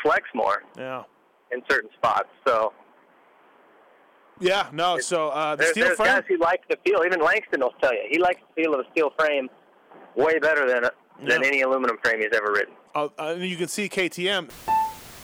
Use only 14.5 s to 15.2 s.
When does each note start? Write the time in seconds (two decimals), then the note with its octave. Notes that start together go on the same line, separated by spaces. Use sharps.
14.68 A5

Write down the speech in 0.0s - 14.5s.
flex more yeah. in certain spots. So Yeah, no, so uh, the there's, steel there's frame. guys who like the feel. Even Langston will tell you he likes the feel of a steel frame way better than than Yeah. any aluminum frame he's ever ridden. Uh, uh, you can see KTM.